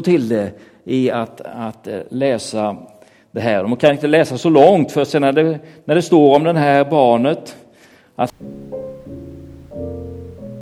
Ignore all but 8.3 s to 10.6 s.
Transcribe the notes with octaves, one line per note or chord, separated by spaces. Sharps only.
C#3 F3 G#3 B3 C#5
C5
E2 C#3 F3 C#5
F2 C3 F3 A#3 D5
B2 G#3 C#5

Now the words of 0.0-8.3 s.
till det i att, att läsa det här. Man kan inte läsa så långt, för sen när det, när det står om det här barnet, att